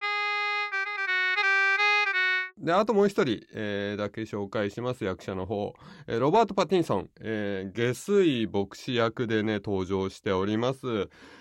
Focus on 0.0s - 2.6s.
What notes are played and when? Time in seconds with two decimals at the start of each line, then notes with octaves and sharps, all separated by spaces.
0.03 G#4
0.72 G4
0.86 G#4
0.97 G4
1.07 F#4
1.37 G#4
1.43 G4
1.78 G#4
2.06 G4
2.13 F#4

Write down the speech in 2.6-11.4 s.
で、あともう一人、えーだけ紹介します、役者の方。えーロバート・パティンソン、えー下水牧師役でね、登場しております。